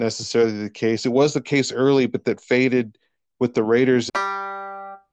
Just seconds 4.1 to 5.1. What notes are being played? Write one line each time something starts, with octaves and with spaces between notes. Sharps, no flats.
G3 G4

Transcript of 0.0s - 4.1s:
necessarily the case. It was the case early, but that faded with the Raiders